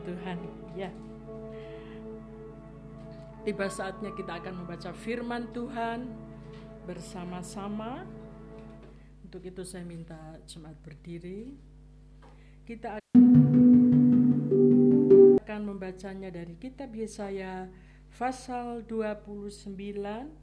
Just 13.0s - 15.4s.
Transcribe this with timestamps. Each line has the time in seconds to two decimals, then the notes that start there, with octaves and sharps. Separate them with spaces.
13.15 B3
13.35 D3
13.54 B3
13.73 D3
13.92 D3
14.12 B3
14.31 B3
14.51 G4
14.71 B3
14.91 D4
15.10 G4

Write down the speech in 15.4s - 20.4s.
akan membacanya dari kitab Yesaya pasal 29